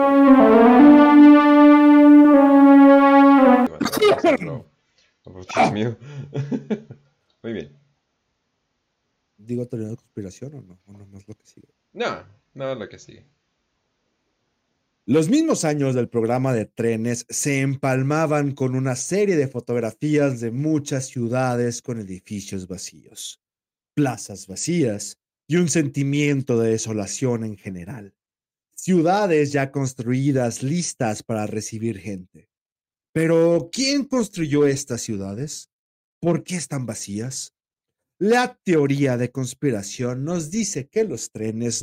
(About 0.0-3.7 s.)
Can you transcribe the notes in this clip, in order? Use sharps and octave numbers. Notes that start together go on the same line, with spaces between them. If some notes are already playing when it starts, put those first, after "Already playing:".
Already playing: C#4
C4
A3
A#3
B3
D4
D4
C#4
C4
B3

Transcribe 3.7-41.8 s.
banda. Vamos a hacerlo. Muy bien. Digo teoría de conspiración o no, o nomás lo que sigue. No, no lo que sigue. Los mismos años del programa de trenes se empalmaban con una serie de fotografías de muchas ciudades con edificios vacíos, plazas vacías y un sentimiento de desolación en general. Ciudades ya construidas listas para recibir gente. Pero, ¿quién construyó estas ciudades? ¿Por qué están vacías? La teoría de conspiración nos dice que los trenes